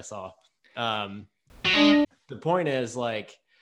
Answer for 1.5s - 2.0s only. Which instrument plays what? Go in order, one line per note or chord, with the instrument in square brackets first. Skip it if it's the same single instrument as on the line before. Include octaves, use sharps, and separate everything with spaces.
[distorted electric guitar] F#3
[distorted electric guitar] G#3 [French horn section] D4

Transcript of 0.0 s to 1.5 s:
saw. Um,